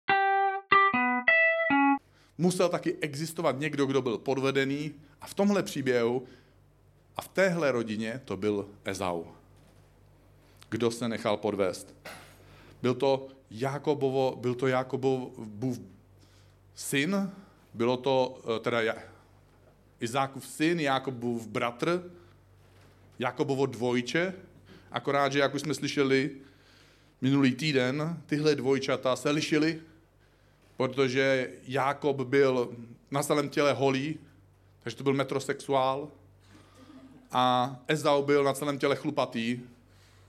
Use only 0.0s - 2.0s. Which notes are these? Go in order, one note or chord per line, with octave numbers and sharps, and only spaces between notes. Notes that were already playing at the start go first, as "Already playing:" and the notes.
G4
G4
B3
E5
C#4